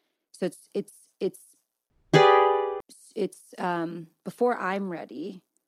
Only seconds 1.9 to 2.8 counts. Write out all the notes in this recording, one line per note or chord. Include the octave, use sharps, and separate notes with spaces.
G4 G#4 B4 D5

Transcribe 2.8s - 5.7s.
it's um before I'm ready,